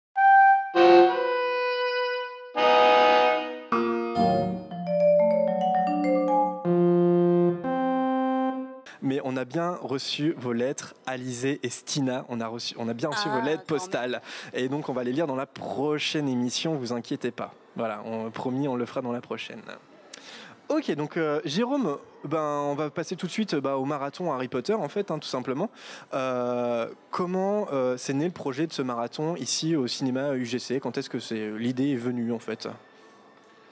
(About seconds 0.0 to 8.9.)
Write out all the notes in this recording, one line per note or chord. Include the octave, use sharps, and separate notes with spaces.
G5
F3 F#4 C5
B4
B3 D#4 G#5
A#3 F4 D#6
D#2 A2 D#3 F#3 F4
F3
D5
D5
A3
C#5
F#3
F#5
F#3
D4
C5
D6
G#5
F3
C4